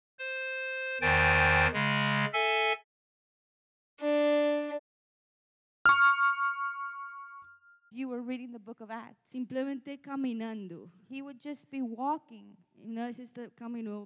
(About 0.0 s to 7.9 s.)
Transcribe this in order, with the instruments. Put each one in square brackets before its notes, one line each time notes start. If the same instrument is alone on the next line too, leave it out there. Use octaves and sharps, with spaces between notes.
[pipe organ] C5
E2 D#3 C5 G5 G#5 A6
C#3 G#3
A4 E5 G#5
[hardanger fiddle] D4
[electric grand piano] C#6 F6